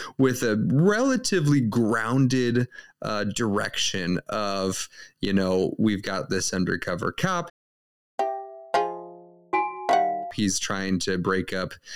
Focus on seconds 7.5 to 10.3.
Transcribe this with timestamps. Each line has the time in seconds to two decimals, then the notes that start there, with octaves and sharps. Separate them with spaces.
8.19 G4 E5
8.74 F3 F4 G#4 D#5
9.53 F#4 G#5
9.89 D#3 G3 F5 F#5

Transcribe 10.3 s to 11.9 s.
He's trying to break up